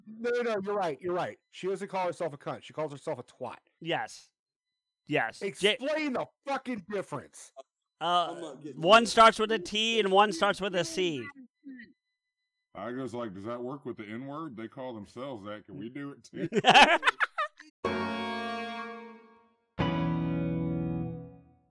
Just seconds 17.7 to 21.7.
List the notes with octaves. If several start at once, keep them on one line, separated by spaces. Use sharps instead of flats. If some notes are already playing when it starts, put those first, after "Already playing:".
F#2 F#3 A3 A#3 A#4 C#6
B1 E2 E3 B3 C#4 B5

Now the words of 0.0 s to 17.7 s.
No, no, no, you're right. You're right. She doesn't call herself a cunt. She calls herself a twat. Yes. Yes. J- Explain the fucking difference. uh, one starts with a T and one starts with a C. I goes like, does that work with the N word? They call themselves that. Can we do it too?